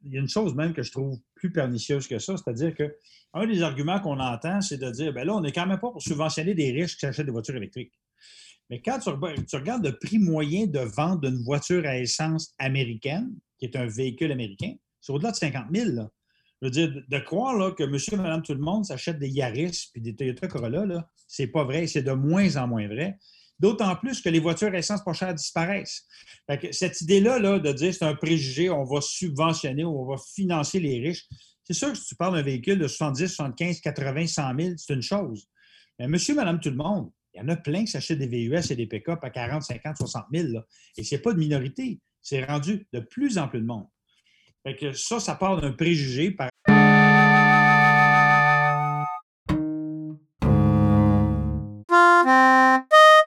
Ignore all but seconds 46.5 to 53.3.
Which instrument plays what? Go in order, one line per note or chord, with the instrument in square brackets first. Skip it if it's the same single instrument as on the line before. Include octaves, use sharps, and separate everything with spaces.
[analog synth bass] D3 [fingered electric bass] G#3 [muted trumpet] D5 [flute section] F#5 A5 D#6
[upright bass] D#3
[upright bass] D2 [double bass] G#2
[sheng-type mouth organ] F4
C4
D#5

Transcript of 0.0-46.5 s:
il y a une chose même que je trouve plus pernicieuse que ça, c'est-à-dire que un des arguments qu'on entend, c'est de dire, ben là, on n'est quand même pas pour subventionner des riches qui achètent des voitures électriques. Mais quand tu, regardes le prix moyen de vente d'une voiture à essence américaine, qui est un véhicule américain, c'est au-delà de 50 000. Là. Je veux dire, de croire là, que monsieur, madame, tout le monde s'achète des Yaris puis des Toyota Corolla, c'est pas vrai. C'est de moins en moins vrai. D'autant plus que les voitures essence pas chères disparaissent. cette idée-là là, de dire c'est un préjugé, on va subventionner ou on va financer les riches, c'est sûr que si tu parles d'un véhicule de 70, 75, 80, 100 000, c'est une chose. Mais monsieur, madame, tout le monde, il y en a plein qui s'achètent des VUS et des pick-up à 40, 50, 60 000. Là. Et c'est pas de minorité. C'est rendu de plus en plus de monde que ça, ça part d'un préjugé par